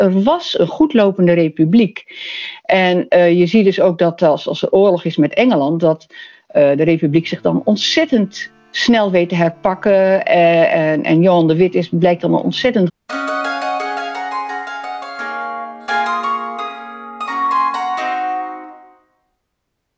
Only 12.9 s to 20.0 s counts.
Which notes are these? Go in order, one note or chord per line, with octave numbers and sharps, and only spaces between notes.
A#3 C#4 F#4 D#5 F#5
D#5 F#5
F5 G#5
D#5 F#5
C#4 G#4 D#5 F#5
F5 G#5
F#5 A#5
G#5 C6
C#4 G#4 F#5 A#5
F5 G#5
D#5 F#5
C#5 F5
A#3 D#4 G#4
A#3 F4 G#4 F5 G#5
C6 D#6
A#5 C#6
A#3 C#4 G#4 D#6
D#6
A#3 C#4 F#4 A#5 C#6
G#5 C6
F#5 A#5
C4 D#4 F#4